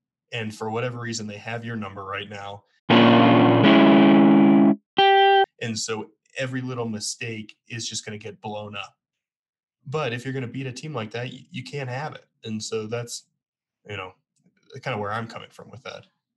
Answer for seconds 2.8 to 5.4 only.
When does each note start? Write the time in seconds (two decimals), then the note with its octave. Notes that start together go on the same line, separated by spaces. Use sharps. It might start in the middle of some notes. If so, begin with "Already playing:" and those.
2.90 A#2 A3 A#3 C#4 D4 F4
3.63 G#3 C#4 E4
4.98 G4